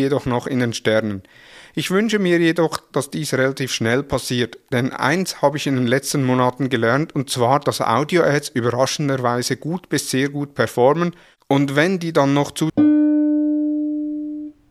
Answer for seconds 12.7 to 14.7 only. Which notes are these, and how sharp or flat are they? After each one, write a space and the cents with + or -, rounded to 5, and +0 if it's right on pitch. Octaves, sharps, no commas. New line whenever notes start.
D4 +35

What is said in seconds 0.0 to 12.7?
jedoch noch in den Sternen. Ich wünsche mir jedoch, dass dies relativ schnell passiert, denn eins habe ich in den letzten Monaten gelernt, und zwar, dass Audio-Ads überraschenderweise gut bis sehr gut performen und wenn die dann noch zu